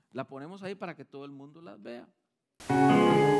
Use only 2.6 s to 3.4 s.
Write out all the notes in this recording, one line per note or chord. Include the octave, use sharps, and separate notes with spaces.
C#3 F#4
F3 G#3 B3 G#4
D3 G#4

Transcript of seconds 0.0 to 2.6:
La ponemos ahí para que todo el mundo las vea.